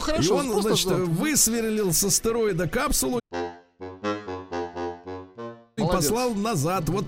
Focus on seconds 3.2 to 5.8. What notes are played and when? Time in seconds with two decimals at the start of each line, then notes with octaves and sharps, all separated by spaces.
3.33 F2
3.81 F#2
4.04 G#2
4.27 F#2
4.52 F2
4.76 F2
5.06 F#2
5.38 A#2